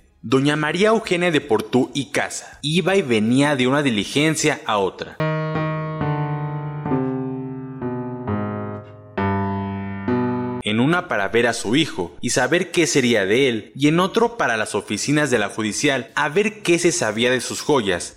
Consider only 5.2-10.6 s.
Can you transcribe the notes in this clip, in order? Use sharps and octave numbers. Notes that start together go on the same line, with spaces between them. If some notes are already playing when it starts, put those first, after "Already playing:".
Already playing: D#3
D#3
D3
D3
C3
B2
G#2
G2
B2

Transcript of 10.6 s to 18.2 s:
en una para ver a su hijo y saber qué sería de él, y en otro para las oficinas de la judicial a ver qué se sabía de sus joyas,